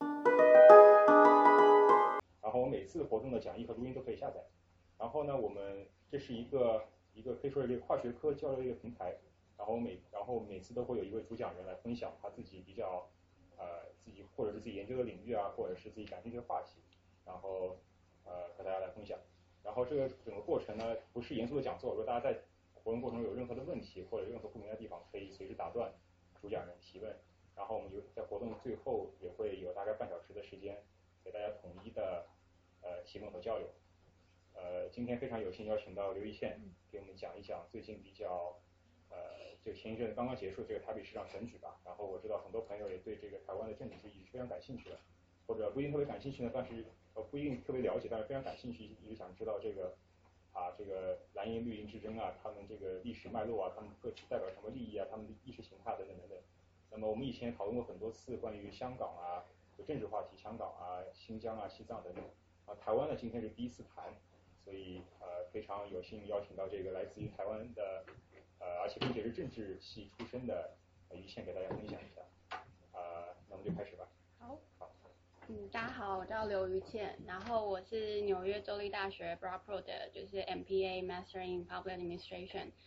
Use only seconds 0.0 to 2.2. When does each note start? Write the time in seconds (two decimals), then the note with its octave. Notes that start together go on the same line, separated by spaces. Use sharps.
0.01 D4
0.25 B4
0.39 D#5
0.54 G5
0.69 G#4
1.08 D4
1.25 B5
1.45 B5
1.58 B5
1.89 C5